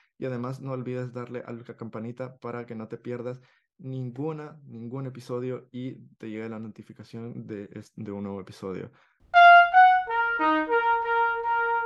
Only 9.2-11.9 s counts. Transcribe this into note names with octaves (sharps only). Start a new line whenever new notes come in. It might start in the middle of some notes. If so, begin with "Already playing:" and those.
F5
F#5
A#4
D#4
A#4
A#4
A#4